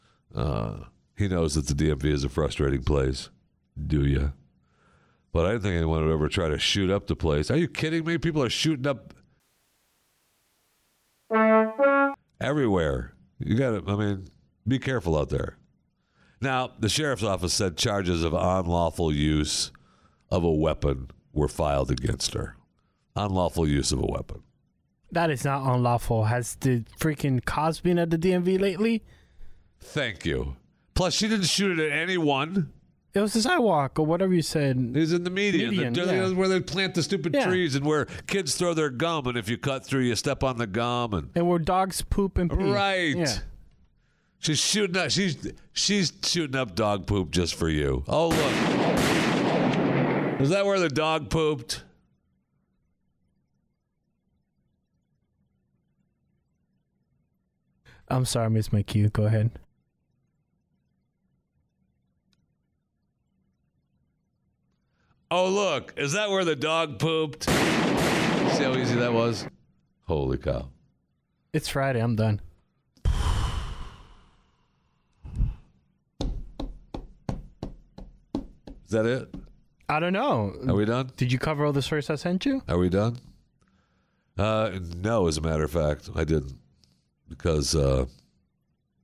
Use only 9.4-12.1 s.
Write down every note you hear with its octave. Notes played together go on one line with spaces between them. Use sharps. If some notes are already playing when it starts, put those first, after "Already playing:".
A3
C#4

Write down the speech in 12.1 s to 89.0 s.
everywhere. You got to, I mean, be careful out there. Now, the sheriff's office said charges of unlawful use of a weapon were filed against her. Unlawful use of a weapon. That is not unlawful. Has the freaking cops been at the DMV lately? Thank you. Plus, she didn't shoot it at anyone. It was the sidewalk or whatever you said. It was in the median, Median, the- yeah. where they plant the stupid Yeah. trees and where kids throw their gum, and if you cut through, you step on the gum, and And where dogs poop and pee. right. Yeah. She's shooting up. She's she's shooting up dog poop just for you. Oh look, is that where the dog pooped? I'm sorry, I missed my cue. Go ahead. Oh look, is that where the dog pooped? See how easy that was? Holy cow! It's Friday. I'm done. Is that it? I don't know. Are we done? Did you cover all the stories I sent you? Are we done? Uh, no, as a matter of fact, I didn't because uh,